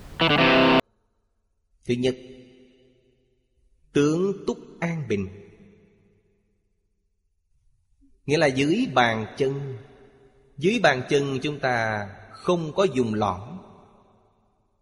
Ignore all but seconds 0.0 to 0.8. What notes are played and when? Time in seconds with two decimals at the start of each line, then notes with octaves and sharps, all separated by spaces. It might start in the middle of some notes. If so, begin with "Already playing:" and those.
0.21 E3
0.30 D3
0.38 C3 E3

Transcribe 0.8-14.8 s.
Thứ nhất, Tướng túc an bình. Nghĩa là dưới bàn chân. Dưới bàn chân chúng ta không có dùng lõm.